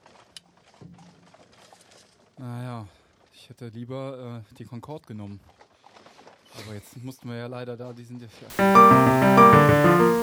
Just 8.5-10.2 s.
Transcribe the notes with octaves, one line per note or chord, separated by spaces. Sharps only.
G3
A#3 D6
C3
C3
G3
A#3 D6
D3
D3
F3
A#3